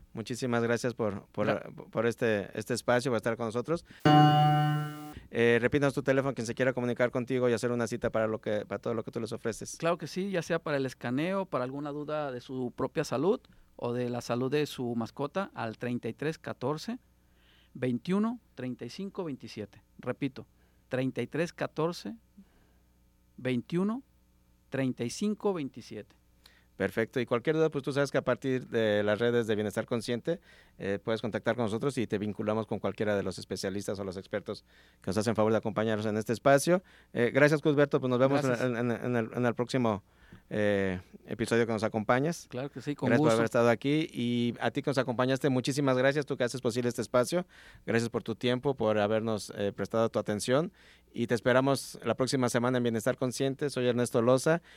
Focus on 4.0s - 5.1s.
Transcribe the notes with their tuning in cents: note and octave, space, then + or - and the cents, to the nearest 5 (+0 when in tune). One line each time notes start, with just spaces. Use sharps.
D3 +30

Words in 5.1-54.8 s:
Eh, repítanos tu teléfono, quien se quiera comunicar contigo y hacer una cita para, lo que, para todo lo que tú les ofreces. Claro que sí, ya sea para el escaneo, para alguna duda de su propia salud o de la salud de su mascota, al 33 14 21 35 27. Repito, 33 14 21 35 27. Perfecto. Y cualquier duda, pues tú sabes que a partir de las redes de Bienestar Consciente eh, puedes contactar con nosotros y te vinculamos con cualquiera de los especialistas o los expertos que nos hacen favor de acompañarnos en este espacio. Eh, gracias, Cusberto. Pues nos vemos en, el, próximo eh, episodio que nos acompañas. Claro que sí, con Gracias por haber estado aquí y a ti que nos acompañaste, muchísimas gracias, tú que haces posible este espacio. Gracias por tu tiempo, por habernos prestado tu atención y te esperamos la próxima semana en Bienestar Consciente. Soy Ernesto Loza